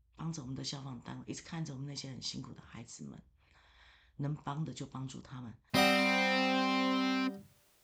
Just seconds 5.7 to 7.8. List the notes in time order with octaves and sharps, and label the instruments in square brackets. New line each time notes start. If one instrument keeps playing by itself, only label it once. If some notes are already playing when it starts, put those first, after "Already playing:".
[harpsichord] G3 D#5 F#5 [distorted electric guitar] C4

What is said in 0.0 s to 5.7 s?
帮着我们的消防单位，一直看着我们那些很辛苦的孩子们，能帮的就帮助他们，